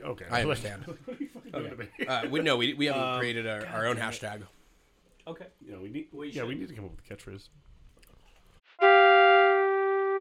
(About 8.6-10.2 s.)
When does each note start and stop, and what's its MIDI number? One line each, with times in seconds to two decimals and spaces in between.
8.81 10.16 67
8.81 9.64 77